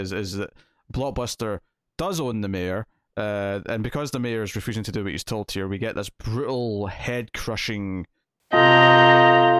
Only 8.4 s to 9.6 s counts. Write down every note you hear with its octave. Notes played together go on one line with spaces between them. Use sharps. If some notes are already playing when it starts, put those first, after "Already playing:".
C3 F4 A4 D#5 A#5 G6